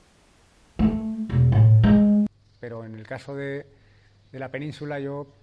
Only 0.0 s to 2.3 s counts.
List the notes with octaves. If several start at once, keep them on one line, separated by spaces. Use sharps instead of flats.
A3
E1
A2
G#3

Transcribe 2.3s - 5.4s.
Pero en el caso de, de la península, yo